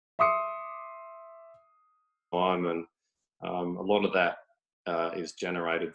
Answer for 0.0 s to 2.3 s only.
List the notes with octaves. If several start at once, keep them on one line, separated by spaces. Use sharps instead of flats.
E5 C6 D6 D#6 C7 C#7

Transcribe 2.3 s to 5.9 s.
time, and um, a lot of that uh, is generated